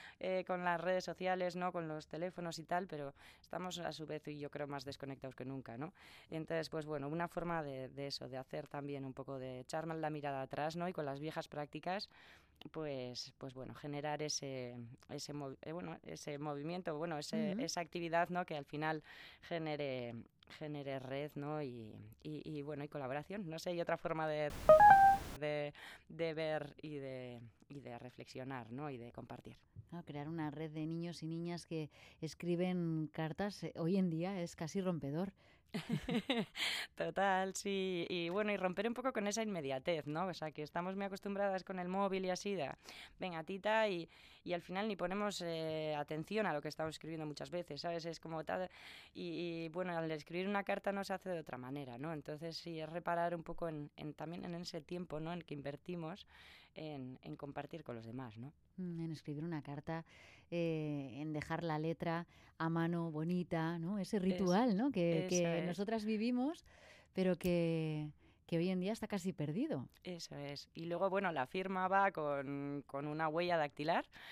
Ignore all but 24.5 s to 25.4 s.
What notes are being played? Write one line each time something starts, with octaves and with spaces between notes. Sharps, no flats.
D#5
G#5
G5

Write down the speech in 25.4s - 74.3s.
de, de ver y de y de reflexionar no y de compartir Claro, crear una red de niños y niñas que escriben cartas eh, hoy en día es casi rompedor. Total, sí. Y bueno, y romper un poco con esa inmediatez, ¿no? O sea, que estamos muy acostumbradas con el móvil y así, de venga, tita, y, y al final ni ponemos eh, atención a lo que estamos escribiendo muchas veces, ¿sabes? Es como tal. Y, y, bueno, al escribir una carta no se hace de otra manera, ¿no? Entonces, sí, es reparar un poco en, en también en ese tiempo, ¿no? En que invertimos en, en compartir con los demás, ¿no? Mm, En escribir una carta, eh, en dejar la letra a mano bonita, ¿no? Ese ritual, ¿no? Que, que nosotras vivimos, pero que, que hoy en día está casi perdido. Eso es. Y luego, bueno, la firma va con, con una huella dactilar.